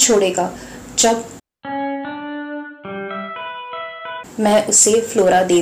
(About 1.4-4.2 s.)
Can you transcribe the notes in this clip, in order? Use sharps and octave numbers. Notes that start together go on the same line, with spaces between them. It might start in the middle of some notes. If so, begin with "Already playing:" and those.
C#4
D4
G3
E5
B4
E5
B4